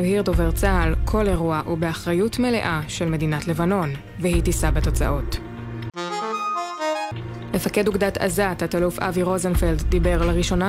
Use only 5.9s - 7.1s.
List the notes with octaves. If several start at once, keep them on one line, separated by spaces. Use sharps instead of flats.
F3
G#4
A3
D#6
F4
D#4
G#5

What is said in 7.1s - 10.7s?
מפקד אוגדת עזה, תת-אלוף אבי רוזנפלד, דיבר לראשונה